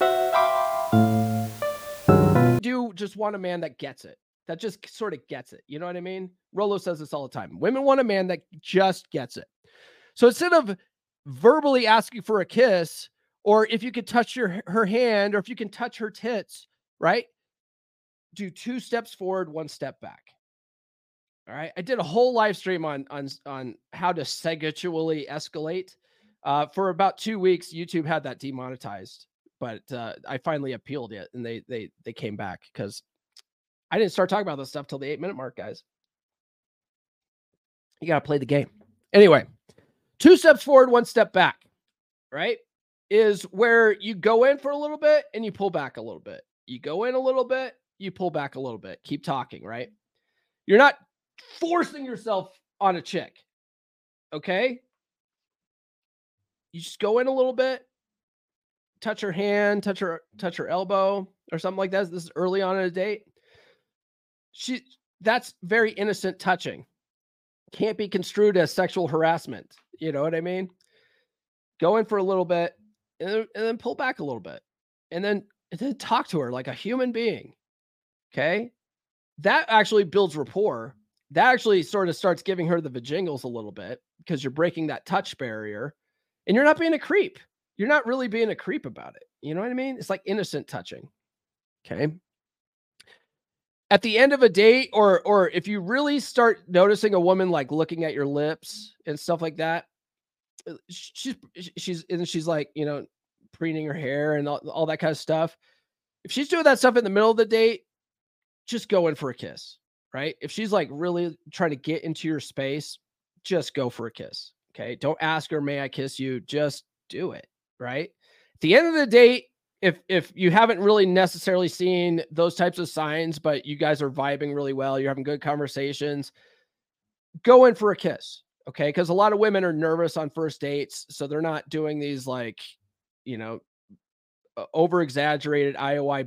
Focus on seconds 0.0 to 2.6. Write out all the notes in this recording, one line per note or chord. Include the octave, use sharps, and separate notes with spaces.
F#4 C5 E5 F#5
E5 F5 G5 B5 C6 D6
A2 F5
D5
C#2 G2 D#3 F#3 G#3 E6
B2 F4 B4